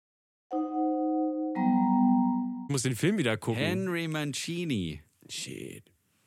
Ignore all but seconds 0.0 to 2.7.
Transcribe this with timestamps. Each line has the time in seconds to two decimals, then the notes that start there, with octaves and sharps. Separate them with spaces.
0.51 D#4 C5 F#5
1.55 F#3 G3 B3 G5 A#5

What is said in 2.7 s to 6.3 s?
muss den Film wieder gucken. Henry Mancini. Shit.